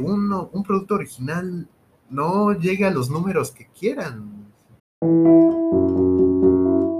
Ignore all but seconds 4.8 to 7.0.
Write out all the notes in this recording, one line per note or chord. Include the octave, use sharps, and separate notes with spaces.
E3
E4
E4
F#2
F#2
F#2
F#2
E4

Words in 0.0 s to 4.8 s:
uno, un producto original no llegue a los números que quieran